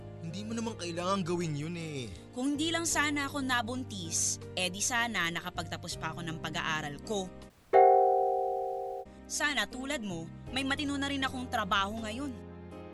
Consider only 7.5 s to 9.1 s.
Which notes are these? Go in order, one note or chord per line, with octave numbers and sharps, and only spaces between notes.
G4 A#4 C5 E5 F#5 G5